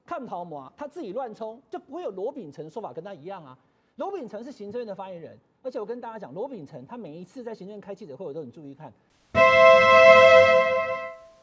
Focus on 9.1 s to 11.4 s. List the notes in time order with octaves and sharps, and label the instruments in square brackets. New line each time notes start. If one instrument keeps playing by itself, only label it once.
[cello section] C5 E5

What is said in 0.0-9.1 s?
看桃模，他自己乱冲，就不会有罗秉成说法跟他一样啊。罗秉成是行政院的发言人，而且我跟大家讲，罗秉成他每一次在行政院开记者会，我都很注意看，